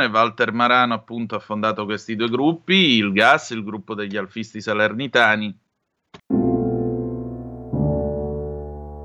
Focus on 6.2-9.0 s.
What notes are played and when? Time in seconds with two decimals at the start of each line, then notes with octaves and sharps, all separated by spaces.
6.30 C2 B2 A3 C4 F4
7.73 D2 D3 A3 D4